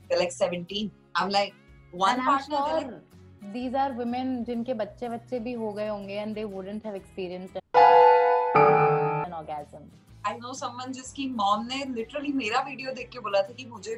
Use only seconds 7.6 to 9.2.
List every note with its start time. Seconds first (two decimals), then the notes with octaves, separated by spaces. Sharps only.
7.74 B4 F5 F#5 G#5 A5 B5
8.54 D3 D#3 A4 G#5 D#6 D7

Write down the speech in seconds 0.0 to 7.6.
They're like 17. I'm like, one and I'm partner. they're like, sure these are women जिनके बच्चे बच्चे भी हो गए होंगे and they wouldn't have experienced